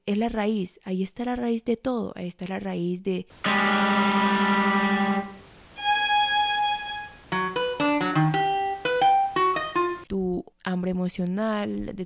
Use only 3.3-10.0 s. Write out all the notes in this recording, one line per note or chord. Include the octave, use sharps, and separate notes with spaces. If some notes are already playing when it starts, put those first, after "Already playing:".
G3 G#3
G#5
F#3
B4
D4
F#3
D#3
G4
B4
G5
F#4
D#5
F4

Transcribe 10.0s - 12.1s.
tu hambre emocional, de